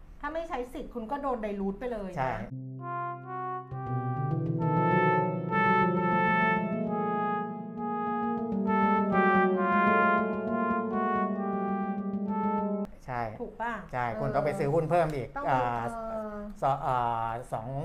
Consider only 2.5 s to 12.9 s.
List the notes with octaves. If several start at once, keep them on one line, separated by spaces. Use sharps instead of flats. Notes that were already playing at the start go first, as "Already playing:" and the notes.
Already playing: C3
F4
F#4
C3 G4
B2
D3
E3
E3
D#3 A4
F3
F#3
G3 A4
F#3
F3
F3 A4
A3
A3
A3
G#3
A#3
A3 G#4
A#3 G#4
A#3
A#3
A3
G3
G3 A4
G#3
G3
F#3 G4
F#3
F4
G#3
A3
A3
A3
A3
A#3 F4
A3
G#3 F#4
G3
G4
F#3
G3
G#3
G3
G#3
G#3 A4
G#3
G3